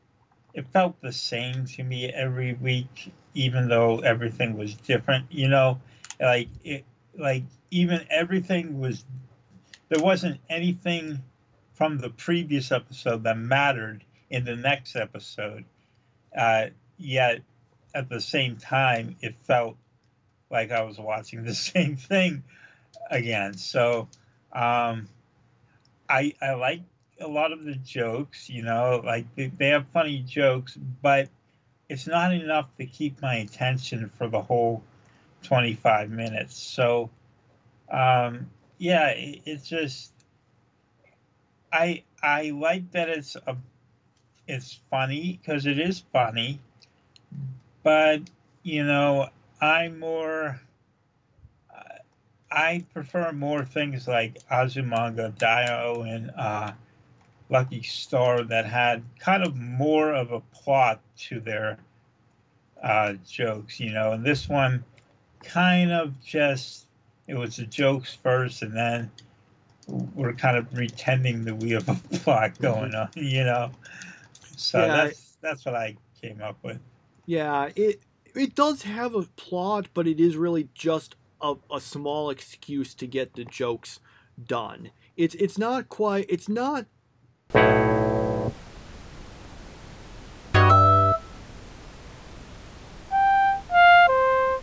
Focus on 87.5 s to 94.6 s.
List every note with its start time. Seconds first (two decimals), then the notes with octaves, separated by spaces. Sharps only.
87.55 B1 A2 D#4 E4 C#5 F#5
90.54 G2 F#4 C#5 D#5
90.70 E5
93.13 G5
93.72 F5
94.09 C5